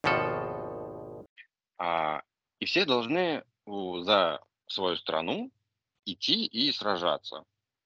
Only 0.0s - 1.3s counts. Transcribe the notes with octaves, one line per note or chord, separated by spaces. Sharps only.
G#1 D#2 B2 F3 A4